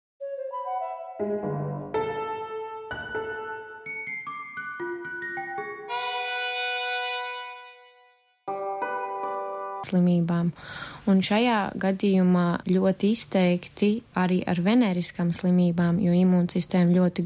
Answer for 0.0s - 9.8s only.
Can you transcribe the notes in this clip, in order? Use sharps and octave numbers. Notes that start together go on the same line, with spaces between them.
C#5
C5
B5
F#5
E5
G#3
G1
A4
F#6
A4
C#7
C7
D6
F#6
F4
F#6
A#6
G5
G#4
B4 F#5
G3
B4
D5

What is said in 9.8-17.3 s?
slimībām. Un šajā gadījumā ļoti izteikti arī ar veneriskām slimībām, jo imūnsistēma ļoti